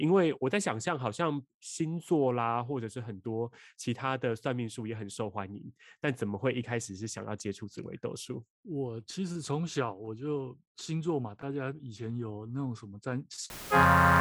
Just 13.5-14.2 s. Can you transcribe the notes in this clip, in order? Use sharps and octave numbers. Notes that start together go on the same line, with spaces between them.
F2 C#3 F3 G#4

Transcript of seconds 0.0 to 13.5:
因为我在想象，好像星座啦，或者是很多其他的算命术也很受欢迎，但怎么会一开始是想要接触紫微斗数？我其实从小我就星座嘛，大家以前有那种什么在